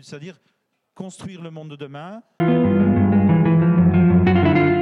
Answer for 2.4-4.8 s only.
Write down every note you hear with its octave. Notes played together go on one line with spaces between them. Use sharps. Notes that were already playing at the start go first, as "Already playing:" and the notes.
Already playing: E3 F4
B3
G2
G#3
G2
G#3
E3
E3
F3
F#2
F3
F#2
F#2 F#4
F4
D3 E4
F4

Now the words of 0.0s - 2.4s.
C'est-à-dire, construire le monde de demain.